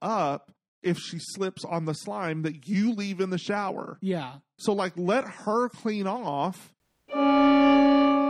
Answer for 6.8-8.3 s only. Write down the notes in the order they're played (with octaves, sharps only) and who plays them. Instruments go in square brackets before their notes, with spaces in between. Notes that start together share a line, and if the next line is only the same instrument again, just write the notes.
[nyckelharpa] C#4 D5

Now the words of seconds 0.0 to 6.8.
up if she slips on the slime that you leave in the shower. yeah, So, like, let her clean off.